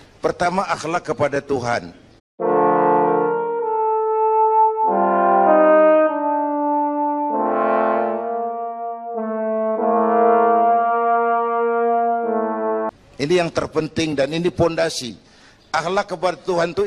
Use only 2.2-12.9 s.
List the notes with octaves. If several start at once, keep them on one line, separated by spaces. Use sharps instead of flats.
D3 F3 A3 A#4
A#4
A4
C3 G3 F4
D#4
D4
A#2 A3 C4
A#3
A3
A2 A3 A#3
A2 A3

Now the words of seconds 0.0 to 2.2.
Pertama akhlak kepada Tuhan.